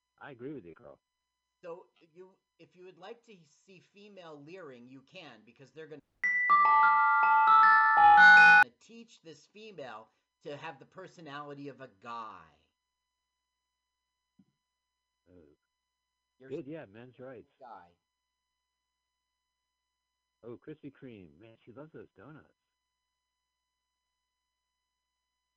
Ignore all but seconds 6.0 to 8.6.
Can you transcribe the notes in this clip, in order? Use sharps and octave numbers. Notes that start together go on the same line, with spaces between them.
B6
D6
A5
F6
A5
E6
A6
G#5
F#6
D#7